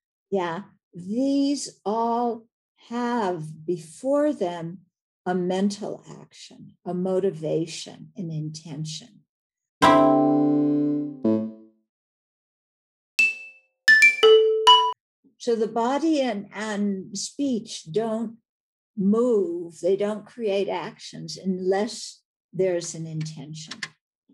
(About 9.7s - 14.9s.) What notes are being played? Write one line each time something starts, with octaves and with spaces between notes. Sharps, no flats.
D3 C4 E4 G4
A2
E7
A6
D7
A4
B5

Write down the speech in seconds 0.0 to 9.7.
Yeah, these all have before them a mental action, a motivation, an intention.